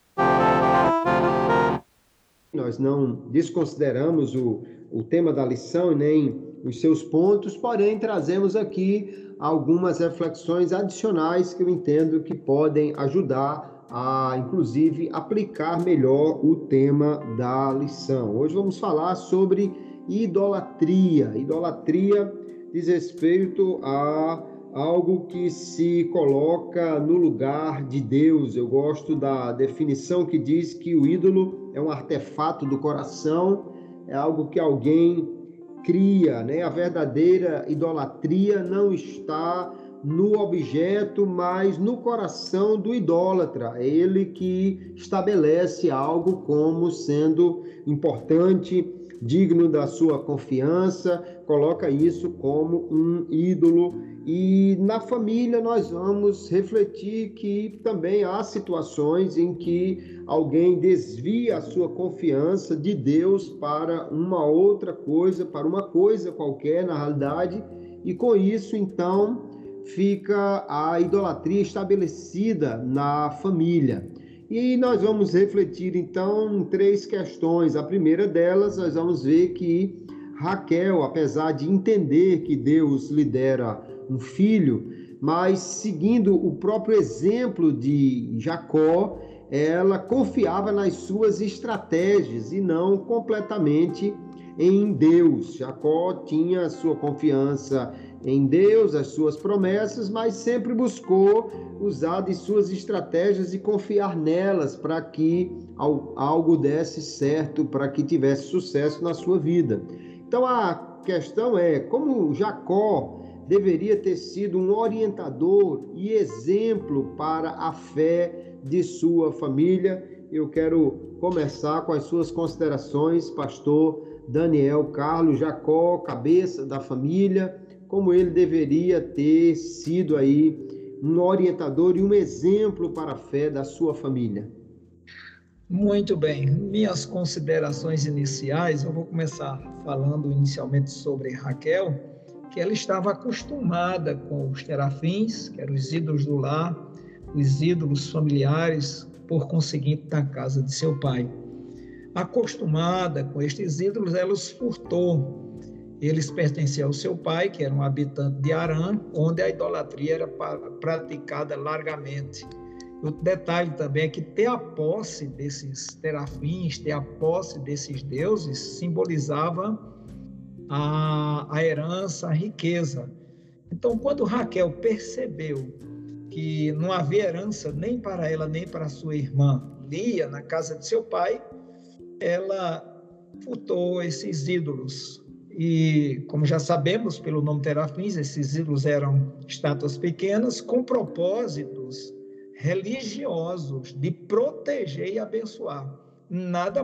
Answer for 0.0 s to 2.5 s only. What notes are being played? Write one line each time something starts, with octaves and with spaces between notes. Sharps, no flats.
D2 C3 F3 G4
A4
G4
F4
E4
D2 C3 F3 F4
F4
G4
A#4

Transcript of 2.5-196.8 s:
Nós não desconsideramos o, o tema da lição nem os seus pontos, porém trazemos aqui algumas reflexões adicionais que eu entendo que podem ajudar a, inclusive, aplicar melhor o tema da lição. Hoje vamos falar sobre idolatria. Idolatria diz respeito a algo que se coloca no lugar de Deus. Eu gosto da definição que diz que o ídolo é um artefato do coração, é algo que alguém cria, né? A verdadeira idolatria não está no objeto, mas no coração do idólatra. É ele que estabelece algo como sendo importante, digno da sua confiança, coloca isso como um ídolo e na família nós vamos refletir que também há situações em que alguém desvia a sua confiança de Deus para uma outra coisa, para uma coisa qualquer na realidade, e com isso então fica a idolatria estabelecida na família. E nós vamos refletir então em três questões. A primeira delas, nós vamos ver que Raquel, apesar de entender que Deus lidera um filho, mas seguindo o próprio exemplo de Jacó, ela confiava nas suas estratégias e não completamente em Deus. Jacó tinha sua confiança em Deus, as suas promessas, mas sempre buscou usar de suas estratégias e confiar nelas para que algo desse certo, para que tivesse sucesso na sua vida. Então a questão é como Jacó deveria ter sido um orientador e exemplo para a fé de sua família. Eu quero começar com as suas considerações, pastor Daniel Carlos Jacó, cabeça da família como ele deveria ter sido aí um orientador e um exemplo para a fé da sua família. Muito bem, minhas considerações iniciais, eu vou começar falando inicialmente sobre Raquel, que ela estava acostumada com os terafins, que eram os ídolos do lar, os ídolos familiares, por conseguinte, da casa de seu pai. Acostumada com estes ídolos, ela os furtou eles pertenciam ao seu pai, que era um habitante de Arã, onde a idolatria era praticada largamente. O detalhe também é que ter a posse desses terafins, ter a posse desses deuses, simbolizava a, a herança, a riqueza. Então, quando Raquel percebeu que não havia herança nem para ela, nem para sua irmã Lia na casa de seu pai, ela furtou esses ídolos, e, como já sabemos pelo nome Terafins, esses ídolos eram estátuas pequenas com propósitos religiosos de proteger e abençoar. Nada